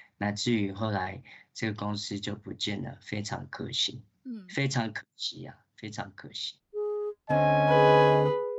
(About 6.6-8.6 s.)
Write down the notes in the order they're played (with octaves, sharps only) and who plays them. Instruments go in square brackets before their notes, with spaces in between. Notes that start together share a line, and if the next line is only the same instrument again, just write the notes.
[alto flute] G#4
[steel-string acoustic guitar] D2 D3 C4 [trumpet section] C#4 G#5 [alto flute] D#5
[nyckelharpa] G#4 B4